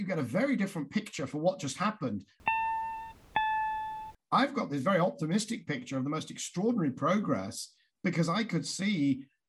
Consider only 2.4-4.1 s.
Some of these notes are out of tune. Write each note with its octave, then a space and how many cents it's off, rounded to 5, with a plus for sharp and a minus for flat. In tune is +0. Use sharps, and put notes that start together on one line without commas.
A5 +30
A5 -15